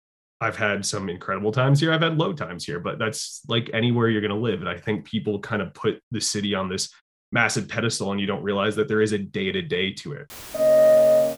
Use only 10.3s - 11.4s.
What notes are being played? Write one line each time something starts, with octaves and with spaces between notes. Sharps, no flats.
C#3 A#3 C#4 D#5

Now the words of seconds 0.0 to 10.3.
i've had some incredible times here i've had low times here but that's like anywhere you're going to live and i think people kind of put the city on this massive pedestal and you don't realize that there is a day to day to it